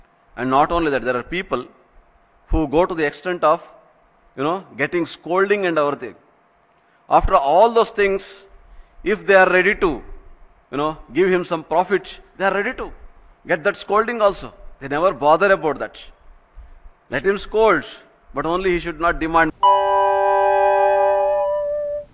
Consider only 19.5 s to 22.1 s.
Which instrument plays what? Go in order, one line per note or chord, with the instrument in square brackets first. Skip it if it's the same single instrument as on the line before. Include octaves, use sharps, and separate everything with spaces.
[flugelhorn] G4 [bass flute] D5 [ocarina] G#5 [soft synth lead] B5